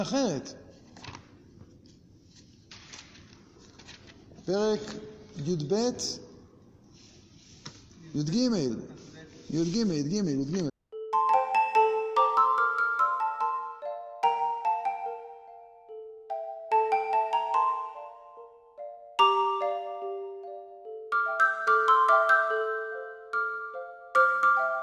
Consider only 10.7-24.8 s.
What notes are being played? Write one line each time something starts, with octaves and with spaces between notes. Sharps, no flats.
A4
A5 C6
A5
C5 G5
A5
A4 A5
C5 G5 A#5 D6
C6 E6
A#4 D6 F6
D6 F6
D5 F5 C6 E6
A5
A#4 A5 C6
D5 F5
A#4 G5 A#5
F5 A5
G5
A#4
F5
A4
E5 G5
A4 A5
G5
E5 G5 A5
G5 A#5
A#4 A5 C6
D5 F5
A#4
D5 F5
G4 A#5 D6
D5 F5
G4
D5 F5
A4
D6 F6
E5 G5
E6 G6
A4 D6 F6
C6 E6
E5 G5 D6 F6
E6 G6
A4
C5 F5
A4 D6 F6
C5 F5
C5 D6 F6
D6 F6
E5 G5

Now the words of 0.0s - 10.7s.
אחרת. פרק י"ב, י"ג, י"ג, י"ג, י"ג,